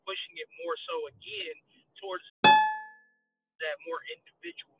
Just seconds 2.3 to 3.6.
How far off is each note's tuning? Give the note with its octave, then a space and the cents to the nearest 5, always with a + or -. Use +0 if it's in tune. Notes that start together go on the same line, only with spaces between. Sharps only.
A5 -35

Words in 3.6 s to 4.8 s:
that more individual